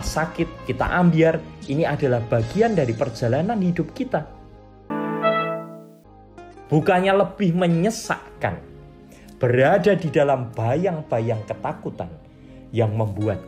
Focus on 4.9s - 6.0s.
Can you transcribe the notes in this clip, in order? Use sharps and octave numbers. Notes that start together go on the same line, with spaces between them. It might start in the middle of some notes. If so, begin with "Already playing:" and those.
Already playing: E3 A3 D4
E5